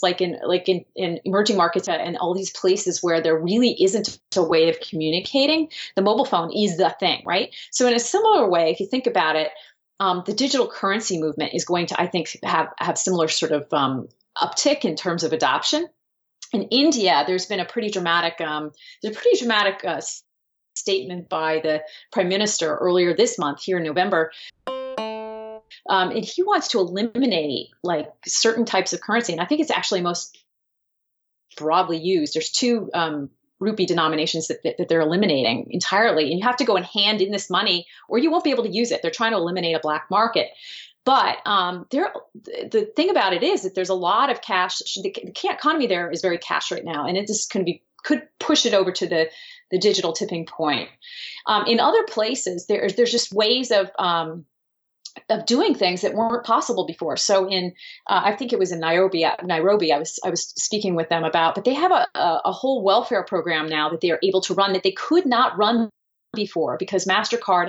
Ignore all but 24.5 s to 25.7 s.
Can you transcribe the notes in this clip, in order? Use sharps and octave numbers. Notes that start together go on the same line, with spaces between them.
C4
A3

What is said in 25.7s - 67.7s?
um, and he wants to eliminate like certain types of currency, and I think it's actually most broadly used. There's two um, rupee denominations that, that, that, they're eliminating entirely, and you have to go and hand in this money, or you won't be able to use it. They're trying to eliminate a black market. But um, there, the thing about it is that there's a lot of cash. The, economy there is very cash right now, and it just can be could push it over to the the digital tipping point. Um, in other places, there's there's just ways of um, of doing things that weren't possible before. So in, uh, I think it was in Nairobi, Nairobi, I was I was speaking with them about, but they have a, a whole welfare program now that they are able to run that they could not run before because Mastercard